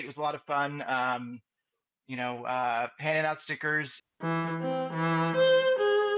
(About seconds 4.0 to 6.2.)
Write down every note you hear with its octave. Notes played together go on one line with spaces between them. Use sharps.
E3
C4
E3
C5
G#4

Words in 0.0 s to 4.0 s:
It was a lot of fun. Um, you know, uh, handing out stickers.